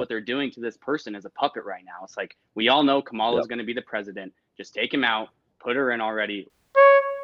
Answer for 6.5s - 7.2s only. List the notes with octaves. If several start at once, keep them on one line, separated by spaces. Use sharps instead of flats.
C#5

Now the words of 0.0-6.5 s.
what they're doing to this person as a puppet right now. It's like we all know Kamala is going to be the president. Just take him out, put her in already.